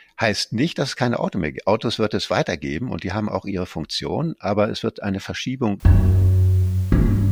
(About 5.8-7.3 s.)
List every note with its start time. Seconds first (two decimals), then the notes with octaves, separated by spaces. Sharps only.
5.85 F#2
6.92 G2